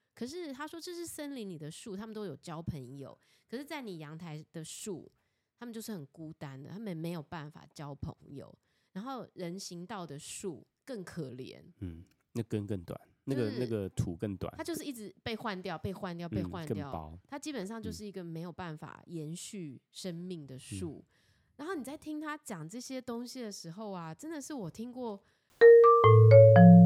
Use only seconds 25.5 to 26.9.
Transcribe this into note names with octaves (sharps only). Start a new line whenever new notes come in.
A#4
D6
A2
C#5
F3